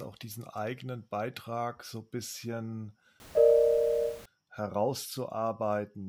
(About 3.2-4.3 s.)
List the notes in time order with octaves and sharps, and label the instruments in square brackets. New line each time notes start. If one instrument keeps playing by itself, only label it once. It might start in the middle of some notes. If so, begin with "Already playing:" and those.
[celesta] A#4 D5 D#5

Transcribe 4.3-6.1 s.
herauszuarbeiten.